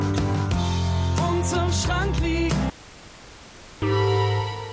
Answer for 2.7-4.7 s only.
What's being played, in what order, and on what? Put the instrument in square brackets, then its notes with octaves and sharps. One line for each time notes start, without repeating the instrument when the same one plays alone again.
[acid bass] G#2 [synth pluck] D#4 G4 [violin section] A4 A#4 B5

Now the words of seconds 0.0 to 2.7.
Unterm Schrank liegen